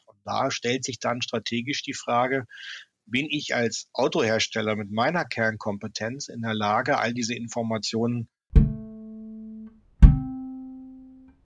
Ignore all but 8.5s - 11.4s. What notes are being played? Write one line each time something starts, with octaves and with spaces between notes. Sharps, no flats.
A3
C4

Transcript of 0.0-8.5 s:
Und da stellt sich dann strategisch die Frage, bin ich als Autohersteller mit meiner Kernkompetenz in der Lage, all diese Informationen